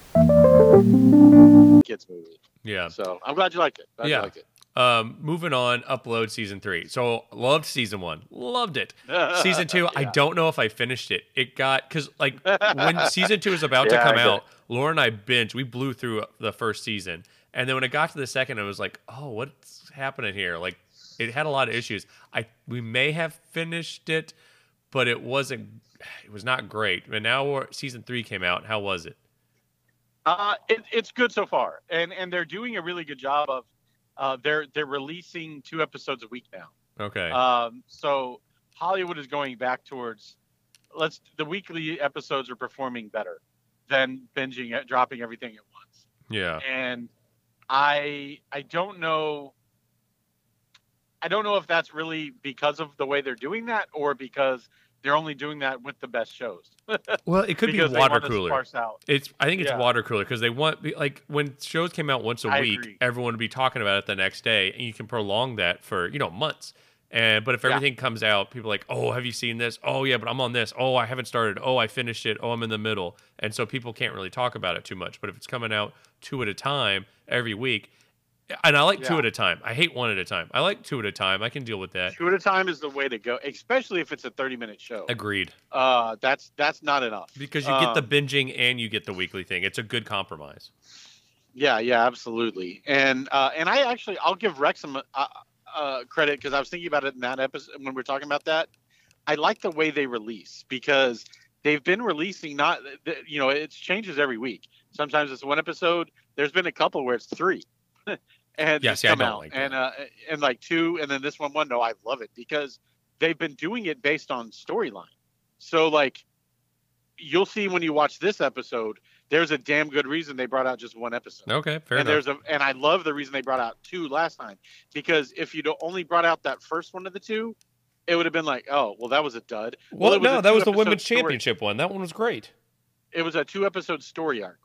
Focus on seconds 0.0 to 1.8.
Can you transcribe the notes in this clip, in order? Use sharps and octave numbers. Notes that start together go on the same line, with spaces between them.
F2 E3 A#3 E5
D5
C5
A4
A#2 G3 A#3 G4
C4
D4
A2 F3 A#3 D4